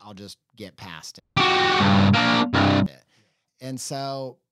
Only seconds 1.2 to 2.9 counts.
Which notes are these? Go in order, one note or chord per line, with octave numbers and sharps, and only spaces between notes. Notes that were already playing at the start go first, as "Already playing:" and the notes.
F#4 G4
G2 C#3
A#3 D4
C2 G2